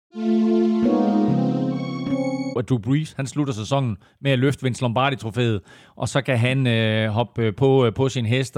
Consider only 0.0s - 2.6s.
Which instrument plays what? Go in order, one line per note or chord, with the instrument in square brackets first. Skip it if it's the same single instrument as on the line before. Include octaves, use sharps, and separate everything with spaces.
[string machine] A3 F4
[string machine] G#3 D#4 [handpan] A#3 B3 C#5
[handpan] C#3 F3 B3 [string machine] C4
[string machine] C#6
[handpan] C4 C#4 [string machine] C#7